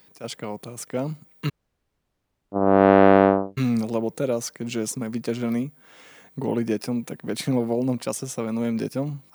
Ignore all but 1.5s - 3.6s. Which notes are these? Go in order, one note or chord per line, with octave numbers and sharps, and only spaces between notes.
G2